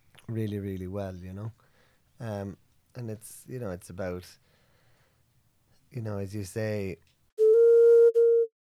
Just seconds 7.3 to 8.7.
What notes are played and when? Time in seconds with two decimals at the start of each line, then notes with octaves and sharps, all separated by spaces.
7.39 A4
7.54 A#4
8.15 A#4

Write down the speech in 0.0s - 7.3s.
really really well, you know. Um and it's you know, it's about you know, as you say,